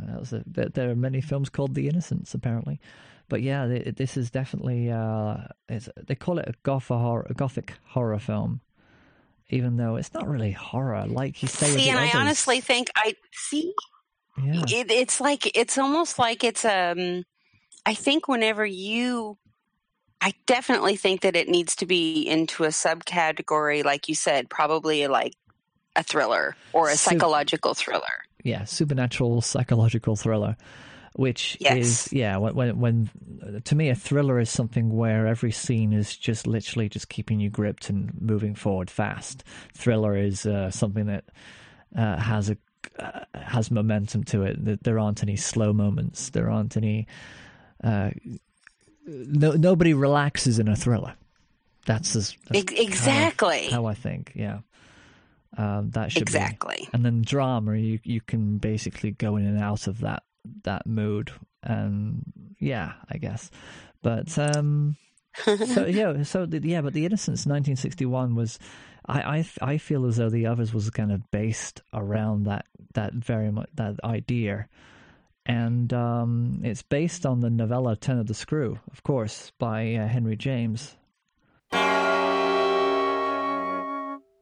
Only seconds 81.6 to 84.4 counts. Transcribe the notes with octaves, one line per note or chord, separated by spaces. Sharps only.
F#2 A#3 C#4 G4 D#5 E5 C#6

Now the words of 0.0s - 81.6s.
Okay. That was a, there are many films called The Innocents, apparently. But yeah, this is definitely, uh, they call it a gothic horror, a gothic horror film even though it's not really horror, like you say. See, and others. I honestly think I see. Yeah. It, it's like it's almost like it's um. I think whenever you, I definitely think that it needs to be into a subcategory, like you said, probably like a thriller or a psychological thriller. Yeah, supernatural psychological thriller which yes. is yeah when, when, when to me a thriller is something where every scene is just literally just keeping you gripped and moving forward fast thriller is uh, something that uh, has a uh, has momentum to it That there aren't any slow moments there aren't any uh, no, nobody relaxes in a thriller. That's, that's exactly. how, how, I think yeah. Um, that should exactly. Be. and then drama you you can basically go in and out of that that mood and yeah i guess. But um so yeah so the, yeah but the innocents 1961 was I, I i feel as though the others was kind of based around that that very much that idea and um, it's based on the novella Turn of the Screw, of course, by uh, Henry James.